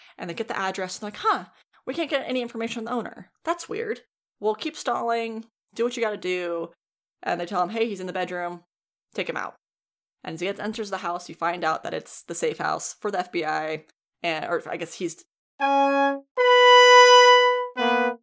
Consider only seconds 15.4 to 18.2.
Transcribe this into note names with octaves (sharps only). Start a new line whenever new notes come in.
C#4 G#5
B4 B5
A#3 B3 B4